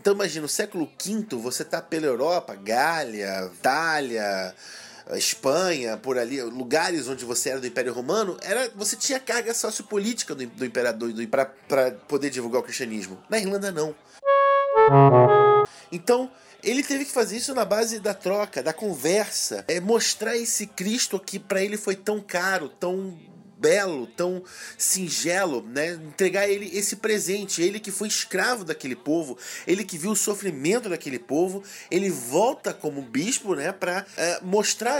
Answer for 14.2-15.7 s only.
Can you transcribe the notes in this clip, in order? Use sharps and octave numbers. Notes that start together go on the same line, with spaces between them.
C#5
A4
C#3
B2
G#4